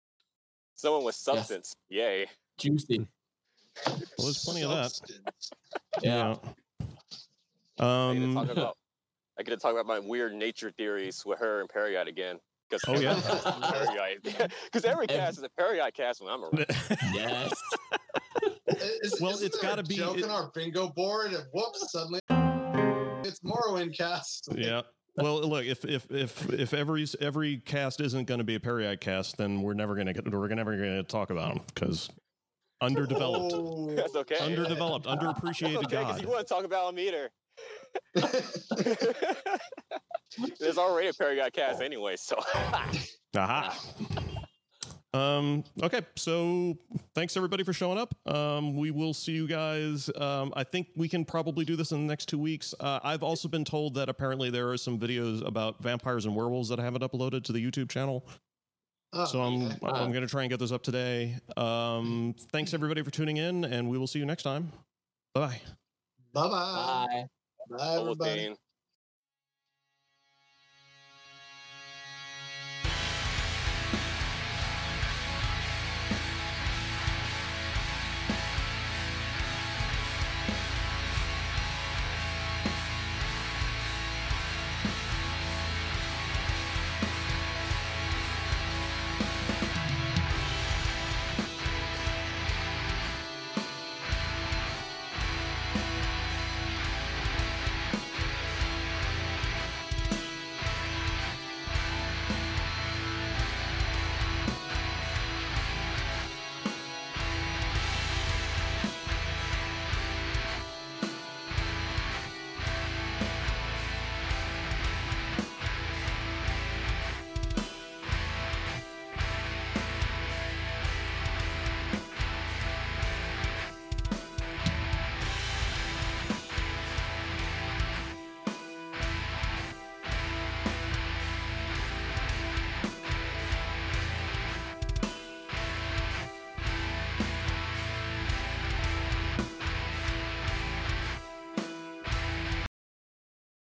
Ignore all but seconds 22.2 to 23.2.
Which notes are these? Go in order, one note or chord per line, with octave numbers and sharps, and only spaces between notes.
E2 C4
C3 G#3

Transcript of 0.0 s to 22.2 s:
Someone with substance. Yay. Juicy. Well, there's plenty of that. Substance. Yeah. I get to Um, talk about I get to talk about my weird nature theories with her and Peryite again. Because Oh, yeah? Because every cast is a Peryite cast when I'm around. yes. Is, Well, isn't it's there gotta be- joke it- our bingo board, and whoops, suddenly